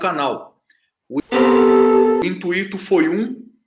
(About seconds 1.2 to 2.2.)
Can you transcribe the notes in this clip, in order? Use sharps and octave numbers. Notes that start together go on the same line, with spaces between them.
B3 C4 G4 A4 A#4